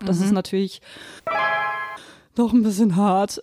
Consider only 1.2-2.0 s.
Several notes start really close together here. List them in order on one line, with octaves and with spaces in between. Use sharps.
E5 D6 G#5 C6